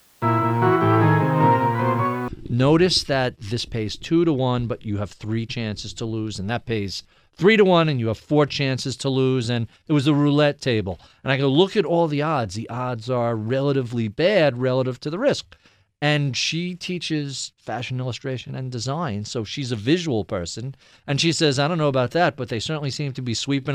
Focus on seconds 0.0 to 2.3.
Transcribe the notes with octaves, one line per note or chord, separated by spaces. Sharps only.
A#2 E4
A#2
E3 F#4
A2 G4
D#3 G#4
C3
A#2 A#4
A#2
B4
B2 C5
B2 C#5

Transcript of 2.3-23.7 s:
notice that this pays two to one, but you have three chances to lose, and that pays three to one, and you have four chances to lose. And it was a roulette table, and I go look at all the odds. The odds are relatively bad relative to the risk. And she teaches fashion illustration and design, so she's a visual person. And she says, I don't know about that, but they certainly seem to be sweeping